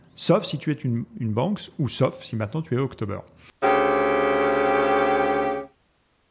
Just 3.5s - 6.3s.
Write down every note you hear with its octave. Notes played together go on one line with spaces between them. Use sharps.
D2 C#3 G4